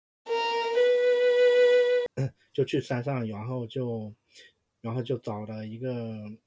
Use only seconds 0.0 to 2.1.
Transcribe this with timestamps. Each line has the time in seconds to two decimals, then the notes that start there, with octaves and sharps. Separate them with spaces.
0.28 A#4
0.80 B4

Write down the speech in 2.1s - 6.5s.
就去山上，然后就，然后就找了一个，